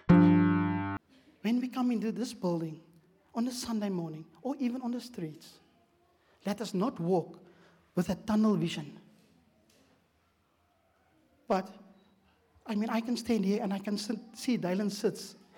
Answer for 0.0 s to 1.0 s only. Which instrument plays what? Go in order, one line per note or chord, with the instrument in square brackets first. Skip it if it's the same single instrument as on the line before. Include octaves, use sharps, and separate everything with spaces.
[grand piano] G2 [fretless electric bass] F3